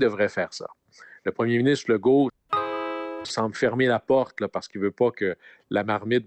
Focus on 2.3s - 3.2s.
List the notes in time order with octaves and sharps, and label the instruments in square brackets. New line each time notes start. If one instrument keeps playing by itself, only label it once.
[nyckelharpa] E4 [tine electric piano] G#4 C5 [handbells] D#6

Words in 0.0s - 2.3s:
devrait faire ça? Le premier ministre Legault